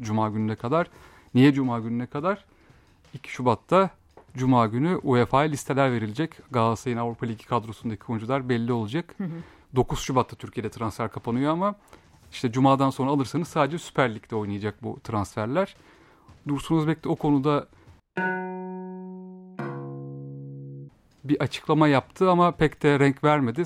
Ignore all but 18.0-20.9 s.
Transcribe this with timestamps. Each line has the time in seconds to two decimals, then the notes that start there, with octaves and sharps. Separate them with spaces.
18.17 F#3
19.59 C#2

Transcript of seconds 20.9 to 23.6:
bir açıklama yaptı ama pek de renk vermedi.